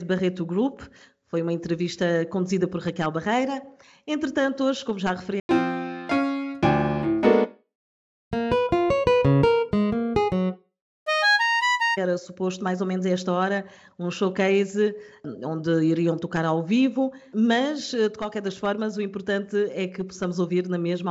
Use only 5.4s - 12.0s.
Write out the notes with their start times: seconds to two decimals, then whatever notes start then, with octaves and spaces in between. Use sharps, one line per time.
5.49 F3 C4 F4
6.09 C#4 F5
6.63 D2 F3 D4 G5 G#5
7.03 A2
7.23 G#3 A#3 B3 D4 F#4 A4
8.33 A#3
8.52 B4
8.72 F4
8.90 C#5
9.07 B4
9.25 C#3
9.43 A#4
9.73 G#3
9.92 A#3
10.16 G#4
10.32 F#3
11.08 D#5
11.23 G#5
11.40 A#5
11.62 B5
11.81 A#5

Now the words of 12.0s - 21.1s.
era suposto mais ou menos a esta hora, um showcase onde iriam tocar ao vivo, mas, eh, de qualquer das formas, o importante é que possamos ouvir na mesma